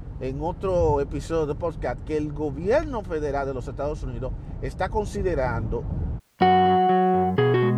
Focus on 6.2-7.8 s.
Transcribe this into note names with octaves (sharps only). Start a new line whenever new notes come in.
F#2 F#4
F#3
F#3
F#2
B2 G#4
F#4
G#3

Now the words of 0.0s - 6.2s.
en otro episodio de podcast que el gobierno federal de los Estados Unidos está considerando